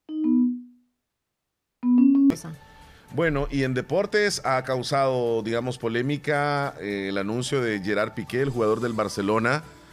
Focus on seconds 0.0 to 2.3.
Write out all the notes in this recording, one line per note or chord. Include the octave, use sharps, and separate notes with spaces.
D#4
B3
B3
C#4
C#4